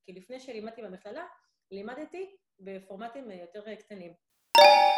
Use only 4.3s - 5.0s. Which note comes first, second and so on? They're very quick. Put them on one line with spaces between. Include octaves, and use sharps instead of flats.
A#5 D5 G5 G#5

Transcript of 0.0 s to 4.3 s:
כי לפני שלימדתי במכללה, לימדתי בפורמטים אה, יותר קטנים.